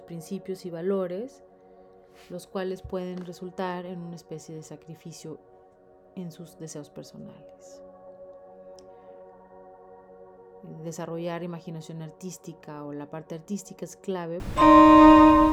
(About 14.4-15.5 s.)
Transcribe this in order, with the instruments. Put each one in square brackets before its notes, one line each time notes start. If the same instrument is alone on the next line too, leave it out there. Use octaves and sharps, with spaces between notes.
[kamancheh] D#4 [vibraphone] D5 C6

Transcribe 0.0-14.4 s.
principios y valores, los cuales pueden resultar en una especie de sacrificio en sus deseos personales desarrollar imaginación artística o la parte artística es clave